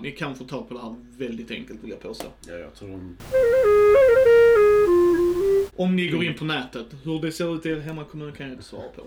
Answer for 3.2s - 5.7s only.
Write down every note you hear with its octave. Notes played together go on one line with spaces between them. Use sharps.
C5
A#4
C5
G#4
C#5
C5
A#4
C5
A#4
G#4
F4
E4
F4
F4
G4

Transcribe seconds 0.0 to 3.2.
Ni kan få tag på det här väldigt enkelt vill jag påstå. Ja, jag tror de...